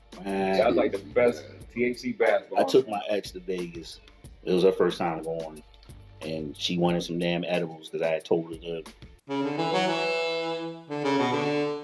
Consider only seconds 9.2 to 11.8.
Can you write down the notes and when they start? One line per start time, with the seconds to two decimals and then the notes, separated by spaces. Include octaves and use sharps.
9.29 C#3
9.43 D3
9.58 E3
9.73 F#3
9.87 E3
10.89 D3
11.04 C#3
11.19 B2
11.32 D3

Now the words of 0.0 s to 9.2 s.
Man, That was like the best THC bath. I took my ex to Vegas. It was her first time going, and she wanted some damn edibles because I had told her the